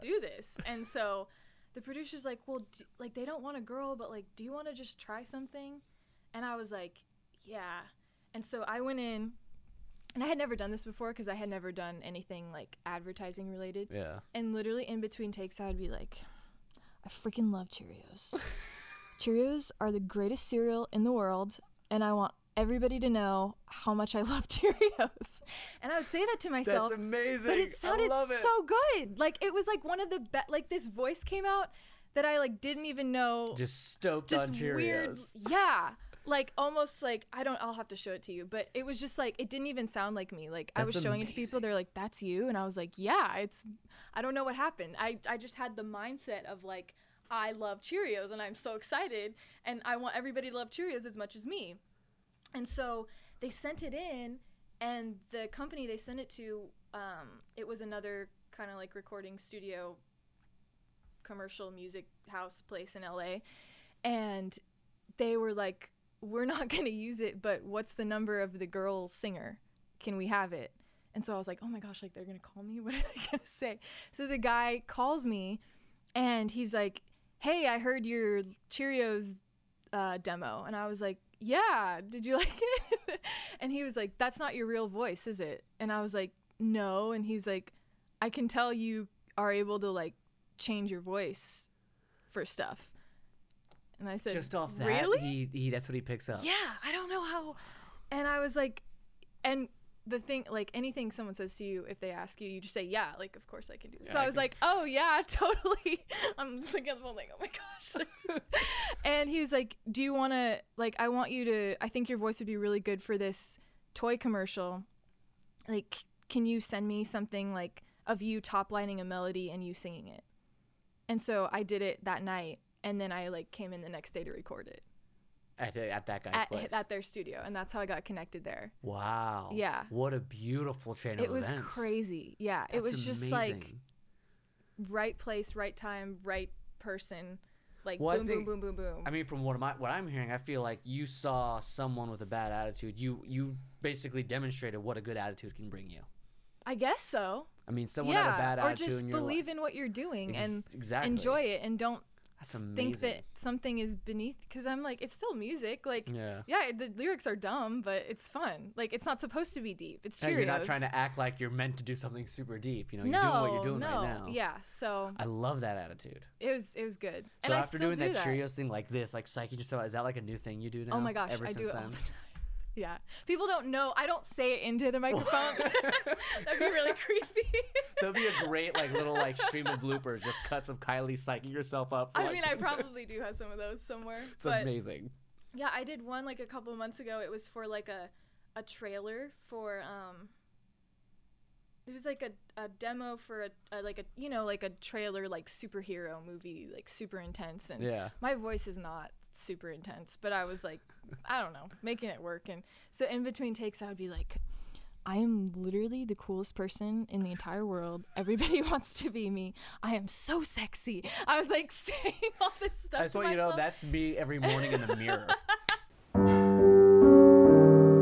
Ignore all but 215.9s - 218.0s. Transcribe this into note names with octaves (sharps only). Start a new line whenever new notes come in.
G2
G3
C#4
D#3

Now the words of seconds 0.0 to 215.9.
do this. And so the producer's like, well, d like they don't want a girl, but like, do you want to just try something? And I was like, yeah. And so I went in, and I had never done this before because I had never done anything like advertising related. Yeah. And literally in between takes, I would be like, I freaking love Cheerios. Cheerios are the greatest cereal in the world, and I want everybody to know how much I love Cheerios. And I would say that to myself. That's amazing. But it sounded it. so good. Like it was like one of the best. Like this voice came out that I like didn't even know. Just stoked just on Cheerios. weird. Yeah. Like almost like I don't. I'll have to show it to you. But it was just like it didn't even sound like me. Like I That's was showing it to amazing. people. They're like, "That's you," and I was like, "Yeah." It's. I don't know what happened. I I just had the mindset of like. I love Cheerios and I'm so excited and I want everybody to love Cheerios as much as me. And so they sent it in, and the company they sent it to, um, it was another kind of like recording studio, commercial music house place in LA. And they were like, We're not going to use it, but what's the number of the girl singer? Can we have it? And so I was like, Oh my gosh, like they're going to call me? What are they going to say? So the guy calls me, and he's like, Hey, I heard your Cheerios uh, demo. And I was like, yeah, did you like it? and he was like, that's not your real voice, is it? And I was like, no. And he's like, I can tell you are able to like change your voice for stuff. And I said, Just off that, really? he, he that's what he picks up. Yeah, I don't know how. And I was like, and the thing like anything someone says to you if they ask you you just say yeah like of course i can do this yeah, so i, I was like oh yeah totally i'm just the phone like oh my gosh and he was like do you want to like i want you to i think your voice would be really good for this toy commercial like can you send me something like of you top lining a melody and you singing it and so i did it that night and then i like came in the next day to record it at, at that guy's at, place. At their studio, and that's how I got connected there. Wow. Yeah. What a beautiful chain it of events. It was crazy. Yeah. That's it was just amazing. like right place, right time, right person. Like well, boom, think, boom, boom, boom, boom. I mean, from what I what I'm hearing, I feel like you saw someone with a bad attitude. You you basically demonstrated what a good attitude can bring you. I guess so. I mean, someone yeah, had a bad attitude. Or just believe like, in what you're doing ex- and exactly. enjoy it, and don't that's amazing. think that something is beneath because I'm like it's still music. Like yeah, yeah, the lyrics are dumb, but it's fun. Like it's not supposed to be deep. It's Cheerios. you're not trying to act like you're meant to do something super deep. You know, no, you're doing what you're doing no. right now. Yeah, so I love that attitude. It was it was good. So and after doing do that, that Cheerios thing like this, like psyching yourself, is that like a new thing you do now? Oh my gosh, Ever I since do it then? all the time. Yeah. People don't know. I don't say it into the microphone. That'd be really creepy. That'd be a great like little like stream of bloopers, just cuts of Kylie psyching herself up. For, I like, mean, I probably do have some of those somewhere. It's amazing. Yeah, I did one like a couple of months ago. It was for like a a trailer for um it was like a, a demo for a, a, like a you know like a trailer like superhero movie like super intense and yeah my voice is not super intense, but I was like, I don't know, making it work. And so in between takes, I would be like, I am literally the coolest person in the entire world. Everybody wants to be me. I am so sexy. I was like saying all this stuff. I just want you to know that's me every morning in the mirror.